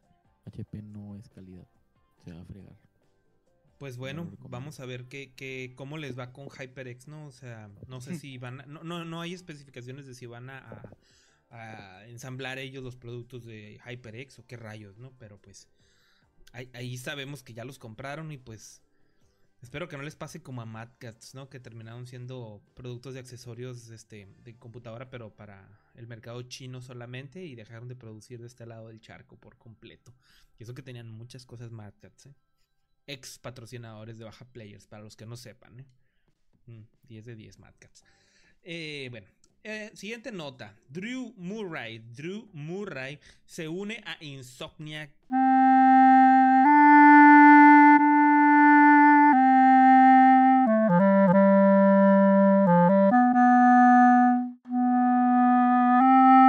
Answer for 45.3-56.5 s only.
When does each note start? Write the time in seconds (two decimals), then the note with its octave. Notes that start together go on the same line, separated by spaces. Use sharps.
45.31 C4
46.65 D4
47.99 D4
49.33 C4
50.67 A3
50.89 F3
50.99 G3
51.28 F3
51.33 G3
52.67 F3
52.89 G3
53.11 B3
53.34 B3
54.67 B3
56.01 C4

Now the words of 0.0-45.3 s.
HP no es calidad. Se va a fregar. Pues No bueno, vamos a ver qué, qué, cómo les va con HyperX, ¿no? O sea, no sé si van a, no, no, no hay especificaciones de si van a, a- a ensamblar ellos los productos de HyperX o qué rayos, ¿no? Pero pues ahí, ahí sabemos que ya los compraron y pues espero que no les pase como a Mad Cats, ¿no? Que terminaron siendo productos de accesorios este, de computadora, pero para el mercado chino solamente y dejaron de producir de este lado del charco por completo. Y eso que tenían muchas cosas Mad Cats, ¿eh? ex patrocinadores de Baja Players, para los que no sepan. ¿eh? Mm, 10 de 10 Mad Cats. Eh, bueno, eh, siguiente nota. Drew Murray. Drew Murray se une a Insomnia